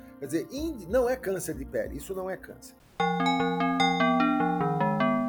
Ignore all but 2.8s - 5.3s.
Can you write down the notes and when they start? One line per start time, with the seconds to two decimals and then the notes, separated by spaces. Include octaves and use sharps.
3.00 F3 G5
3.20 C4
3.26 G#5
3.40 F3
3.60 C4
3.80 F3 G5
4.00 B3
4.20 D4
4.40 F3
4.61 D#3
4.80 G#3
5.00 B3